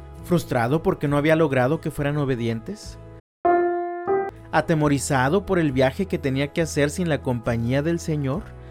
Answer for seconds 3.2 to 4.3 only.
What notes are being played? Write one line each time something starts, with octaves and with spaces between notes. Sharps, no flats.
F4
G4